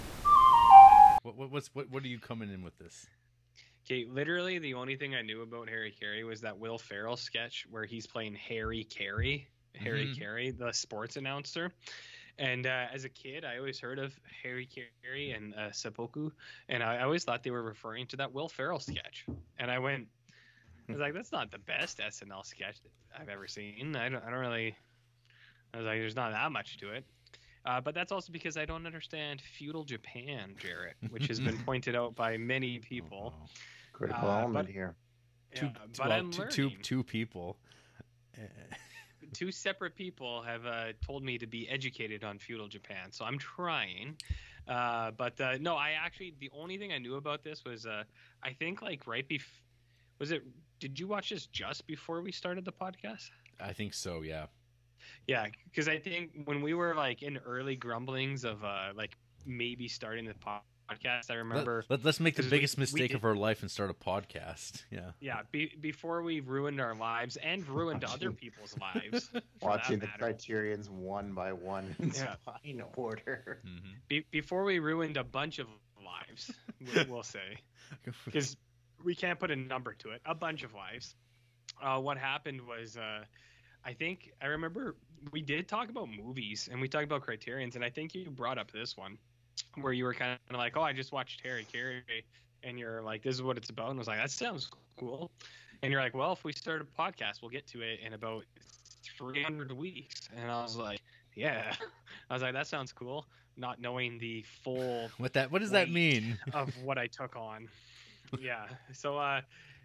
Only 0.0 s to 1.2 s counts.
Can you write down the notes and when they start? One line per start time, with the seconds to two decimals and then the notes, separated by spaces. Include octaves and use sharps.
0.25 D6
0.35 C6
0.53 A#5
0.70 G5
0.87 G#5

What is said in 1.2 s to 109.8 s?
What, what what's what what are you coming in with this? Okay, literally the only thing I knew about Harakiri was that Will Ferrell sketch where he's playing Harry Caray, Harry Mhm. Carey, the sports announcer. And uh, as a kid, I always heard of Harakiri and uh, Seppuku, and I, I always thought they were referring to that Will Ferrell sketch. And I went, I was like, that's not the best SNL sketch I've ever seen. I don't, I don't really. I was like, there's not that much to it. Uh, but that's also because I don't understand feudal Japan, Jarrett, which has been pointed out by many people. Oh, Critical Uh, element but- here. two, Yeah, but well, I'm two, two, learning. two people. Two separate people have uh, told me to be educated on feudal Japan, so I'm trying. Uh, but uh, no, I actually the only thing I knew about this was uh, I think like right bef was it? Did you watch this just before we started the podcast? I think so. Yeah. Yeah, because I think when we were like in early grumblings of uh, like maybe starting the po- podcast, I remember. Let, us make the biggest we mistake did- of our life and start a podcast. Yeah. Yeah, be, before we ruined our lives and ruined other people's lives. Watching the. Criterions one by one in Yeah. fine order. Mm-hmm. Be, before we ruined a bunch of lives, we'll, we'll say, because we can't put a number to it. A bunch of lives. Uh, what happened was, uh, I think I remember we did talk about movies and we talked about criterions, and I think you brought up this one where you were kind of like, "Oh, I just watched Harakiri," and you're like, "This is what it's about," and I was like, "That sounds cool," and you're like, "Well, if we start a podcast, we'll get to it in about 300 weeks," and I was like, "Yeah," I was like, "That sounds cool," not knowing the full What that? What does that mean? of what I took on. Yeah. So uh